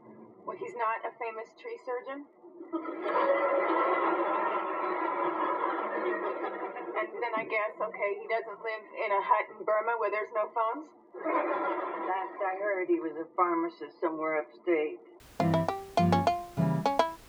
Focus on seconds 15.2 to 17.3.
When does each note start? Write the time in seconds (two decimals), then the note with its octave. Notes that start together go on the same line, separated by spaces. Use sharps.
15.39 G2 E3 G3 C4 F4 G4
15.54 E4
15.68 G4
15.97 G2 F3 A#3 F4
16.12 C#4
16.27 F4
16.57 C#3 E3 G3 A#3 C#4
16.86 C#4
16.99 E4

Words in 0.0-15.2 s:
well, he's not a famous tree surgeon? And then I guess, okay, he doesn't live in a hut in Burma where there's no phones? Last I heard, he was a pharmacist somewhere upstate.